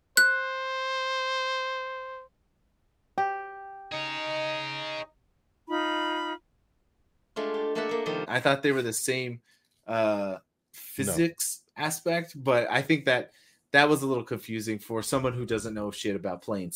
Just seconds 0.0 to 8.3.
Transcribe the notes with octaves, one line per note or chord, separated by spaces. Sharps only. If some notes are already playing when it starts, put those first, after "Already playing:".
C5 F#6
G4 G5
D#4 G#4 C#5 D#5
D#4 F4 B5
G#3 A3 D4 F4
G4
A3 A#3 A4 D5 E5 F#5
A3 A#3
C3 D#3 F3 G3 A#3 G4